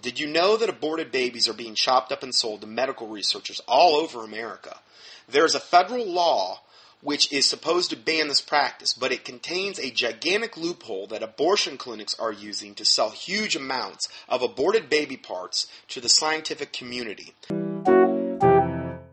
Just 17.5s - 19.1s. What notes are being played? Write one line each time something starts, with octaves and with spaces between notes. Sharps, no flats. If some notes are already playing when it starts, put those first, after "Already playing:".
Already playing: E3 G3
F#3 A#3 C#4 E4 F#4
F2 C3 E3 G4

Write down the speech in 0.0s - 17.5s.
Did you know that aborted babies are being chopped up and sold to medical researchers all over America? There's a federal law which is supposed to ban this practice, but it contains a gigantic loophole that abortion clinics are using to sell huge amounts of aborted baby parts to the scientific community.